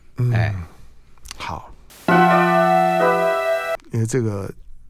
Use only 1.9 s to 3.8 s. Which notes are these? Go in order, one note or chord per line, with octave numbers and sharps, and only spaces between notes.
F3 F4 E5 F#5
D5 D#5 F#5
G4 B4 D#5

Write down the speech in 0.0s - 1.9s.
嗯，哎，好，